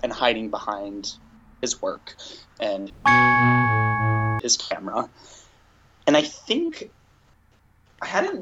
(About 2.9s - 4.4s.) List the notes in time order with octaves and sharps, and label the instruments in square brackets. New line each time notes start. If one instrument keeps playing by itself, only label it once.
[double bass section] B2 [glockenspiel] G#5 C#6 G#6 C#7
[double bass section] B2
A2
A2